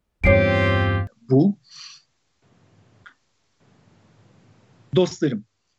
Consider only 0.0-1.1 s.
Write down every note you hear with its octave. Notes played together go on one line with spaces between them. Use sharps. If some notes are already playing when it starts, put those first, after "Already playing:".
E2 G2 C4 F4 G4 C#5 C7 D7